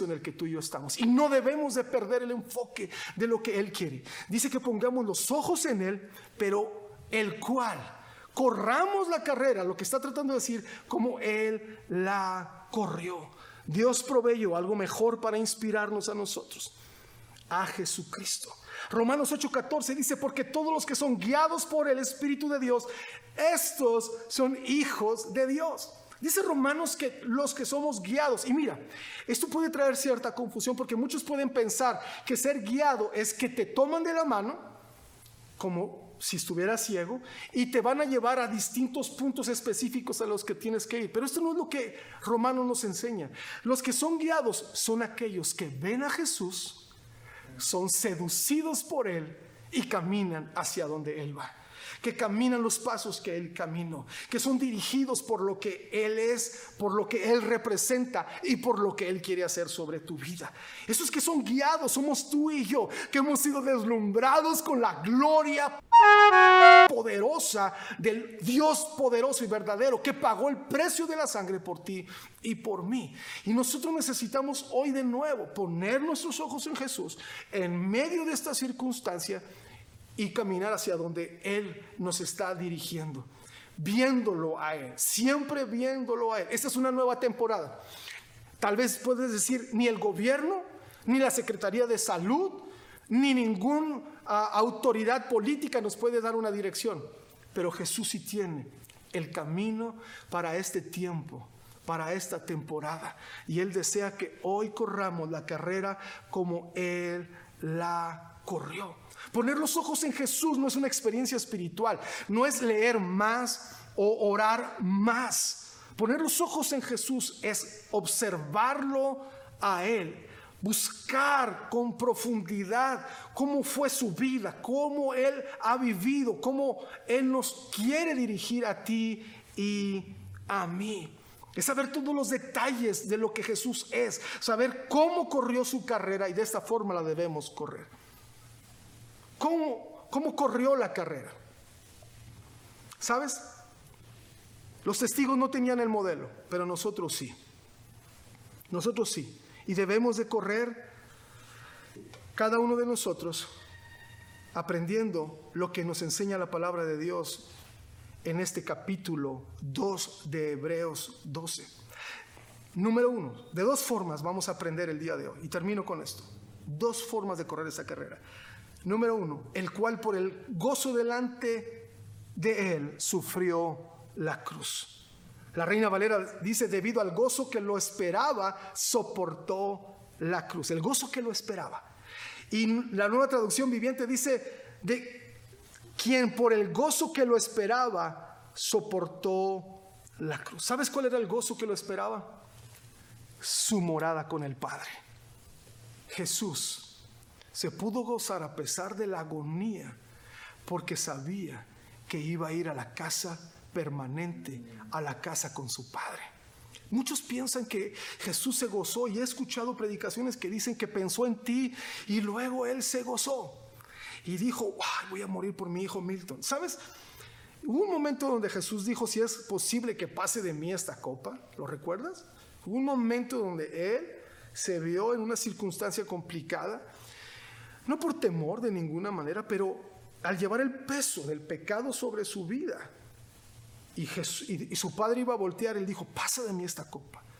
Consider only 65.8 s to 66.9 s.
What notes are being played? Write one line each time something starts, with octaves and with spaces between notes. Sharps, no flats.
A#5
G#4 G#5
G#5
F#4 G#5
F5